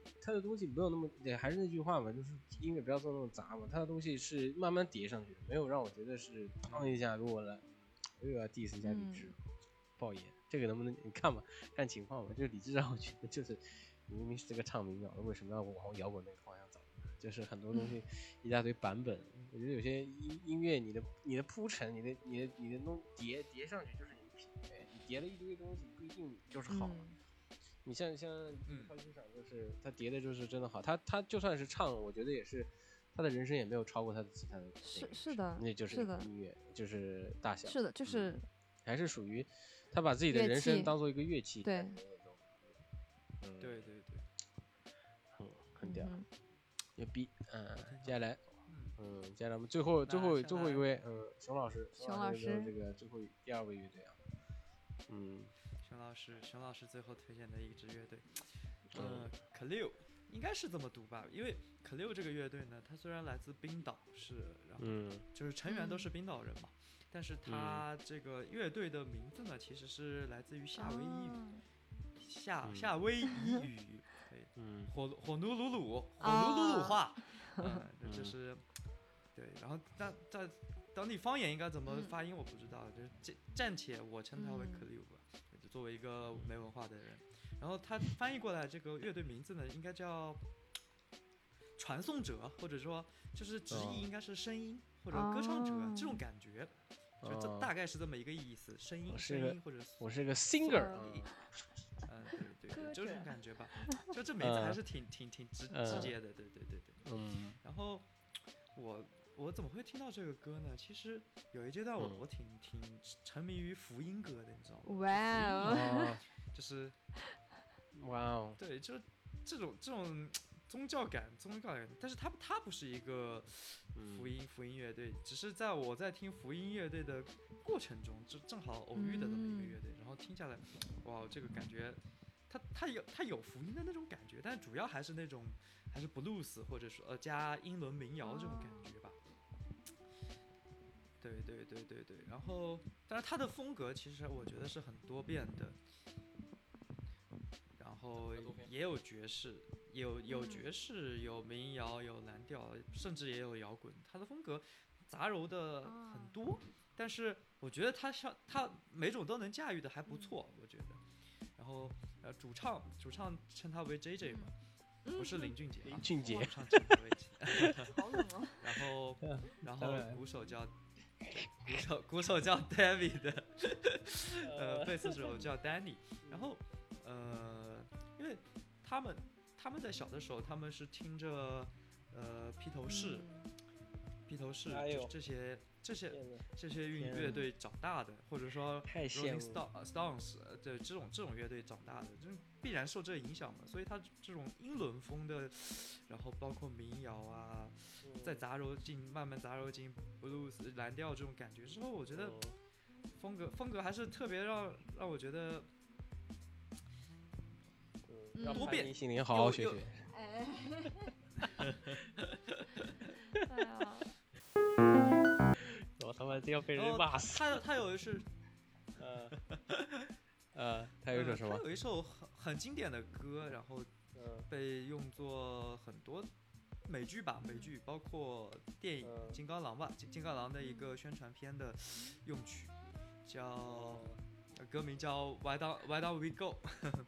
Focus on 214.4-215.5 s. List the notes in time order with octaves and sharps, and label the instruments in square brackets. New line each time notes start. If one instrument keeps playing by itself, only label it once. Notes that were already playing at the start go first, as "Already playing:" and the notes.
[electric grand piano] G#4
A#2
C4
E4
F#6
C2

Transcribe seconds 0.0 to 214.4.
它的东西没有那么，也还是那句话嘛，就是音乐不要做那么杂嘛，它的东西是慢慢叠上去的，没有让我觉得是当一下，如果来 又要 diss 一下李志，爆眼，这个能不能你看吧，看情况吧，就是李志让我觉得就是你明明是这个唱民谣的，为什么要往摇滚那个方向走？就是很多东西一大堆版本，我觉得有些音音乐你的你的铺陈，你的你的你的弄叠叠上去就是你的品味，你叠了一堆东西不一定就是好。嗯你像像嗯超级市场，就是他叠的就是真的好，他他就算是唱，我觉得也是他的人生也没有超过他的其他的那是个是的，那就是是的音乐，就是大小，是的，就是还是属于他把自己的人生当做一个乐器对对，对对，很很屌，嗯牛逼，嗯，接下来，嗯，嗯，接下来我们最后最后最后一位，嗯，熊老师，熊老师这个最后第二位乐队啊，嗯。熊老师，熊老师最后推荐的一支乐队，嗯呃 c l e o 应该是这么读吧？因为 c l e o 这个乐队呢，它虽然来自冰岛，是 然后嗯。就是成员都是冰岛人嘛，但是它这个乐队的名字呢，其实是来自于夏威夷语，啊夏嗯。夏威夷语，对，嗯。火火奴鲁鲁，火啊奴鲁鲁话，嗯，就是对，然后但在当地方言应该怎么嗯。发音我不知道，就是暂暂且我称它为嗯。C l e o 吧，就作为一个没文化的人，然后他翻译过来这个乐队名字呢，应该叫传送者，或者说就是直哦。译应该是声音或者歌唱者哦。这种感觉，就这哦。大概是这么一个意思，声音我是个声音或者我是个 singer，嗯 嗯，对对对，就这种感觉吧。就这名字还嗯是挺挺挺直嗯。直接的，对对对对。嗯。然后我我怎么会听到这个歌呢？其实有一阶段我嗯。我挺挺沉迷于福音歌的，你知道吗？哇哦，哦，就是哇哦，对，就这种这种宗教感宗教感，但是他他不是一个嗯。福音福音乐队，只是在我在听福音乐队的过程中，就正好偶遇的这么一个乐队，然后听下来，哇，这个感觉，它它有它有福音的那种感觉，但主要还是那种 还是 blues 或者说呃加英伦民谣这种感觉吧。对对对对对，然后但是他的风格其实我觉得是很多变的，然后也有爵士，有有嗯爵士，有民谣，有蓝调，甚至也有摇滚。他的风格杂糅的啊很多，但是我觉得他像他每种都能驾驭的还不错，我觉得。然后 呃，主唱主唱称他为 J J 嘛，不是林俊杰啊，林俊杰主唱称他为 J。好冷哦，然后然后鼓手叫鼓手鼓手叫 David，呃，贝斯手 叫 Danny。然后呃，因为他们他们在小的时候，他们是听着呃披头士、披头士哎呦。就是这些这些 这些乐乐队长大的，或者说太羡 Rolling Stones 呃对这种这种乐队长大的，就是必然受这影响嘛。所以他这种英伦风的，然后包括民谣啊，再杂糅进慢慢杂糅进 blues 蓝调这种感觉之后，我觉得嗯。风格风格还是特别让让我觉得多变心灵好好学又学。哎，哎呀，